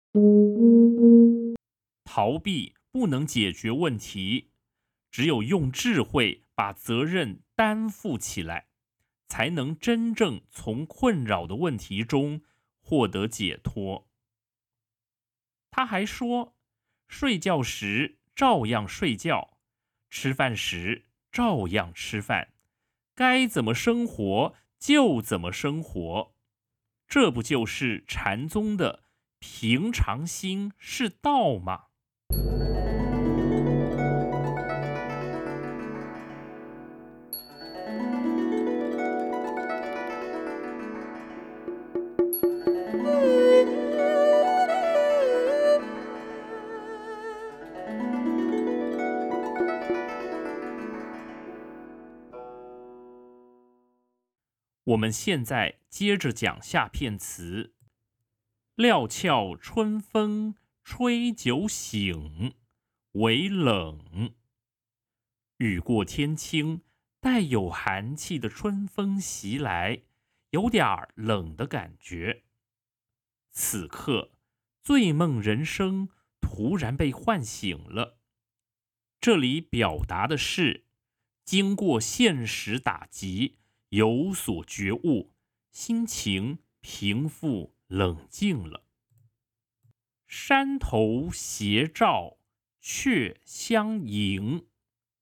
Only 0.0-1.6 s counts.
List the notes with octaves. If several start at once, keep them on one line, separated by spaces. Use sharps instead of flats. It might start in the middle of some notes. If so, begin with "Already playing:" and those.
G#3
A#3
A#3